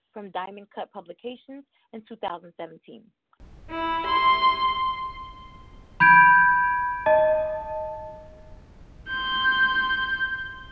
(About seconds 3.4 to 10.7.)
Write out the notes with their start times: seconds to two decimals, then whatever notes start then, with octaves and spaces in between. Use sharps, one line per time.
3.70 E4
4.08 C6
6.00 B5 G6 G#6 D7
7.06 D#5 A5
9.09 C6 G6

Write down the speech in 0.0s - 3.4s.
from Diamond Cut Publications in 2017.